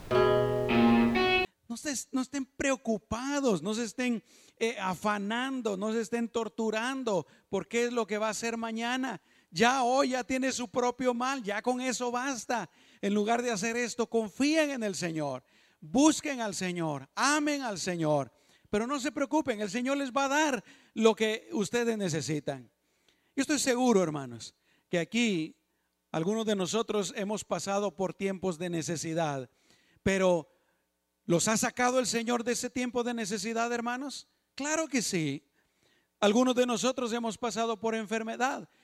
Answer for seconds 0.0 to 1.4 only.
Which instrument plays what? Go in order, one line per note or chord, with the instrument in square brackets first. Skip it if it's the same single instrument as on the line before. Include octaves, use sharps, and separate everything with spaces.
[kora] B2 G#3
[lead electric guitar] A#2
F#4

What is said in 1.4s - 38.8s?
No, estén preocupados, no se estén eh, afanando, no se estén torturando por qué es lo que va a hacer mañana. Ya hoy ya tiene su propio mal, ya con eso basta. En lugar de hacer esto, confíen en el Señor, busquen al Señor, amen al Señor. Pero no se preocupen, el Señor les va a dar lo que ustedes necesitan. Yo estoy seguro, hermanos, que aquí algunos de nosotros hemos pasado por tiempos de necesidad, pero ¿los ha sacado el Señor de ese tiempo de necesidad, hermanos? Claro que sí. Algunos de nosotros hemos pasado por enfermedad,